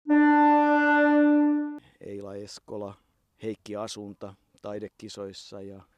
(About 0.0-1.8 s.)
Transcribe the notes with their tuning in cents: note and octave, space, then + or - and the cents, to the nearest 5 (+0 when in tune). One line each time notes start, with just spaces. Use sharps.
D4 +10